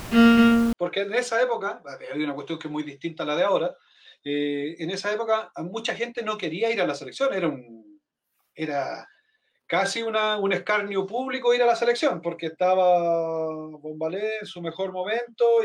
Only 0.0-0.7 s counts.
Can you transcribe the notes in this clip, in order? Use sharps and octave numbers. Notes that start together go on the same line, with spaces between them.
A#3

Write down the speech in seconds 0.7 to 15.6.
Porque en esa época, hay una cuestión que es muy distinta a la de ahora, eh, en esa época mucha gente no quería ir a la selección, era un era casi un escarnio público ir a la selección, porque estaba Bombalé en su mejor momento